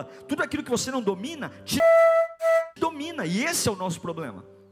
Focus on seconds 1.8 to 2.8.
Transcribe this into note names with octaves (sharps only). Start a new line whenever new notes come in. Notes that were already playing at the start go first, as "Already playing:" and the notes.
Already playing: E5
E5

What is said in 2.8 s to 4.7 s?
domina. E esse é o nosso problema.